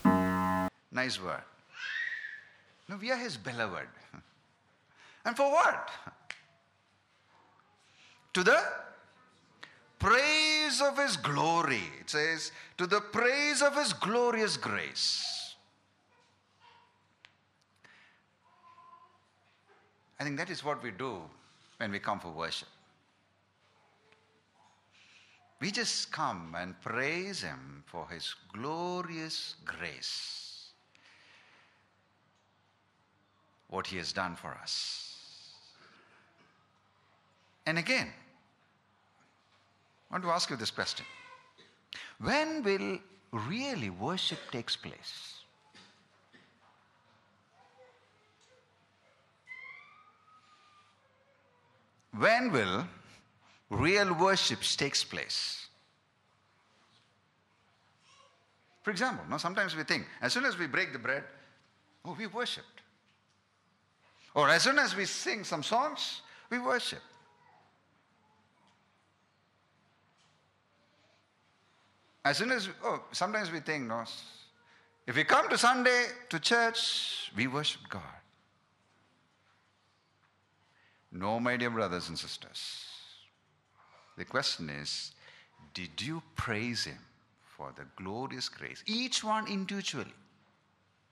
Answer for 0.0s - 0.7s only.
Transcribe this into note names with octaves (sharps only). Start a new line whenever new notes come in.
F#2